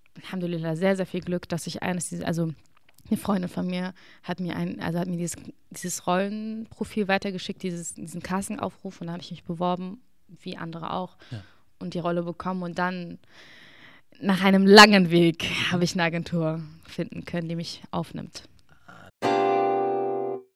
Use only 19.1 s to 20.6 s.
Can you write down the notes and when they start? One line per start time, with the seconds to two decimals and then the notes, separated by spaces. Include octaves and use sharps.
19.22 C3 A#3 B3 D4 F4 G4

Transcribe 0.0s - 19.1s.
Alhamdulillah, sehr, sehr viel Glück, dass ich eines dieser, also eine Freundin von mir hat mir ein, also hat mir dieses, dieses Rollenprofil weitergeschickt, dieses, diesen Casting-Aufruf und da habe ich mich beworben, wie andere auch, ja. und die Rolle bekommen und dann nach einem langen Weg habe ich eine Agentur finden können, die mich aufnimmt. Ah,